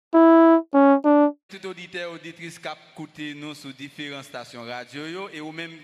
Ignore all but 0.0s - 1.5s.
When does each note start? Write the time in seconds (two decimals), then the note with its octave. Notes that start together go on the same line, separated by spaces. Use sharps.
0.14 E4
0.74 C#4
1.05 D4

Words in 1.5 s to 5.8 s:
tout auditeur et auditrice qui a écouté nous sur différentes stations radio et aux mêmes